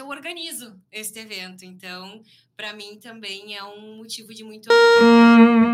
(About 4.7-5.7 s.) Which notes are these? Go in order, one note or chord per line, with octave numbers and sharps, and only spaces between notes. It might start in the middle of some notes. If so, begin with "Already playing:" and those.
Already playing: A#4
A#3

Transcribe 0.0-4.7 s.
eu organizo este evento. Então, para mim também é um motivo de muito